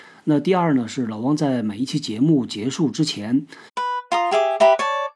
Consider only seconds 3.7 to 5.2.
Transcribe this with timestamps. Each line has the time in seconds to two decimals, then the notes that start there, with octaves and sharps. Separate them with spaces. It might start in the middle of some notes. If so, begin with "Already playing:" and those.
3.77 B4
4.12 F4 A#5 D#6
4.31 G4 G#4 E5 D6
4.60 G4 B4 E5 A#5
4.79 C#5 D5 A5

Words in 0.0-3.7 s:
那第二呢，是老王在每一期节目结束之前，